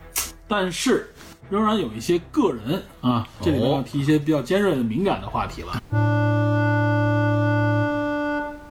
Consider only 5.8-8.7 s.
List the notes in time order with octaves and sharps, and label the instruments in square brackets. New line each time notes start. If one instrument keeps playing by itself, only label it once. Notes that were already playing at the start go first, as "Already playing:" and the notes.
[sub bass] A2 [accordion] D4